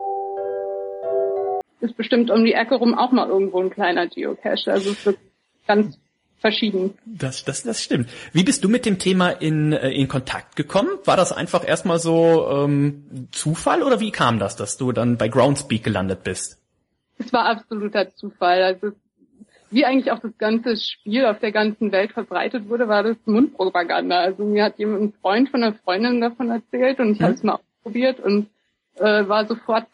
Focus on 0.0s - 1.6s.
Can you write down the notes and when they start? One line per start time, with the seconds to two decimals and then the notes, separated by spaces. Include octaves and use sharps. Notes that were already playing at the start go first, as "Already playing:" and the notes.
Already playing: G4 B4 D5 G5
0.37 G4 B4 D5
1.03 G4 B4 D5 E5
1.36 F#5